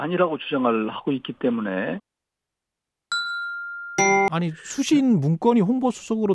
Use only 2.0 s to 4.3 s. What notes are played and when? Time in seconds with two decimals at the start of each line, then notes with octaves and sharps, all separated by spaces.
3.12 F6
3.98 G3 C7